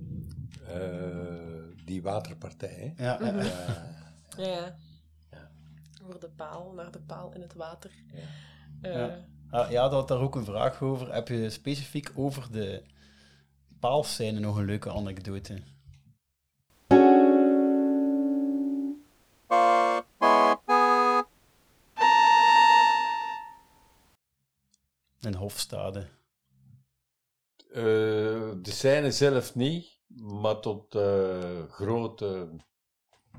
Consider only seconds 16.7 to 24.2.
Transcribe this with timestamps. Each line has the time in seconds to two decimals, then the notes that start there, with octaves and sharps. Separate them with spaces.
16.91 C#4 D4 F#4 G#4 A4
19.51 A#3 F4 C5 D5 C#6
20.22 G#3 B3 E4 C#5 G#5 C6
20.69 B3 G#4 G#5
21.98 A5 A#5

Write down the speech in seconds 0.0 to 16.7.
eh, die waterpartij. hè. Ja, ja, ja. Ja, ja. Voor de paal, naar de paal in het water. Eh, Ja. Ah, ja, dat had daar ook een vraag over. Heb je specifiek over de paalscène nog een leuke anekdote?